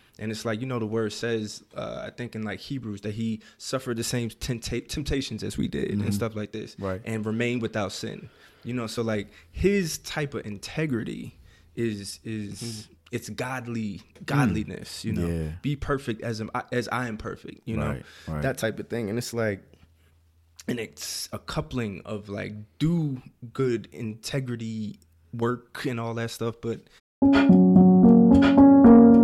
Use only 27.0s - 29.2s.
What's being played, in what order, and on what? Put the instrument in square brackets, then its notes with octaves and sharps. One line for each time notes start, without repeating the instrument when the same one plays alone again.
[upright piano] C#4
F#3
F#3
A#3
C#4
C#4
A#3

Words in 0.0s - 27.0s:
And it's like you know the word says, uh, I think in like Hebrews that he suffered the same tempta- temptations as we did and mm-hmm. stuff like this, Right. And remained without sin, you know. So like his type of integrity is is mm-hmm. it's godly mm. godliness, you know. Yeah. Be perfect as um, am, as I am perfect, you know, Right, right. that type of thing. And it's like, and it's a coupling of like do good integrity work and all that stuff, but